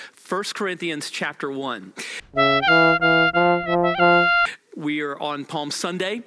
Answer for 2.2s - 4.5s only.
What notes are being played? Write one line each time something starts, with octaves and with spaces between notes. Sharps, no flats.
C#3 E5
G5
E3 F5
E3 F5
F3 F5
F3 E5
E5
G5
F3 F5